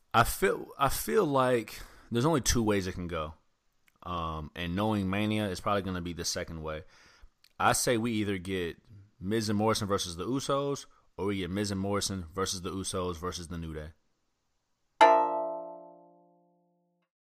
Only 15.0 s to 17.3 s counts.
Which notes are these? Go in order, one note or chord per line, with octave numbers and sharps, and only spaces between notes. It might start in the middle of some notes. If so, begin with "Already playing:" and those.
F3 D4 A#4 E5